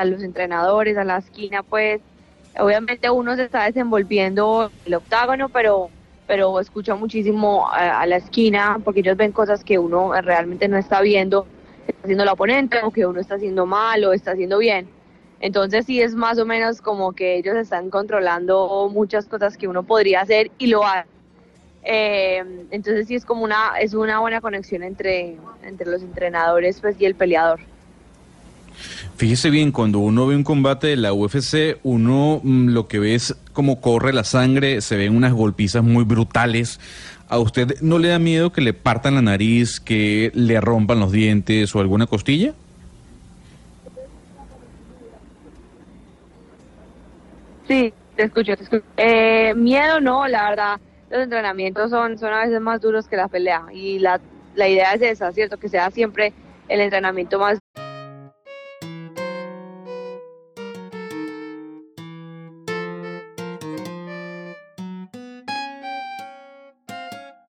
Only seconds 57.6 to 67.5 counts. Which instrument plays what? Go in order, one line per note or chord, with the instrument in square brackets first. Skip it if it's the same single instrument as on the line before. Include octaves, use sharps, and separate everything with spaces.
[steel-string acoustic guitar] C#3 [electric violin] D#5
[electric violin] C#5
[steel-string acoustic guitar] E3
[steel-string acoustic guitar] F#3 [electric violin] C5
[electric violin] B4
[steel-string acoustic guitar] G3 [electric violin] A#4
[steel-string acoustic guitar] F#3
[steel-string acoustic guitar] F#3 [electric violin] A4
[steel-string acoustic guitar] D#3
D#3
E3
[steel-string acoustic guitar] F3 [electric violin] A4
[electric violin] A4
[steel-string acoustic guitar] F3 [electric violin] A#4
[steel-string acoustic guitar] D#3
[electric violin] C5
[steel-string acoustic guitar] F#3
F3
[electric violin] D5
[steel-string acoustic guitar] F#3
B3
[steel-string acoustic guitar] C#4 [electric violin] G#5
[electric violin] G5
[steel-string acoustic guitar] C#4
[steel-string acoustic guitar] C4 [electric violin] F5
[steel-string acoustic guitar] C#4